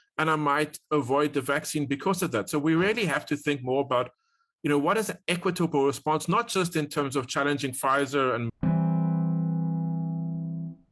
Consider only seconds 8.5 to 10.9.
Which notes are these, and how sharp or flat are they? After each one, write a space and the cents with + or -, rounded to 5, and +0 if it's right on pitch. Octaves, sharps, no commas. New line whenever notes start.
E3 +0 G3 +0 C4 +0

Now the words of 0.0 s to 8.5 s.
and I might avoid the vaccine because of that. So we really have to think more about you know, what is an equitable response, not just in terms of challenging Pfizer and